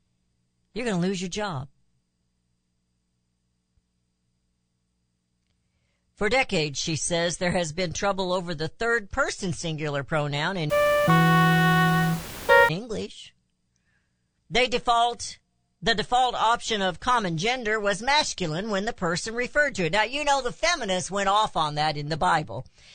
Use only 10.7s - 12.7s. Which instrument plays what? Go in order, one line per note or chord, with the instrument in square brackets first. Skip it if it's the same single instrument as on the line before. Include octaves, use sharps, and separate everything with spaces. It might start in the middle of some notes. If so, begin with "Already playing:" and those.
[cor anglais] D5
[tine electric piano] E3 C#6 [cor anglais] F#4
[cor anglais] A#4 [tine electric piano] B4 C#5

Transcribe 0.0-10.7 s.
you're going to lose your job. For decades, she says, there has been trouble over the third person singular pronoun in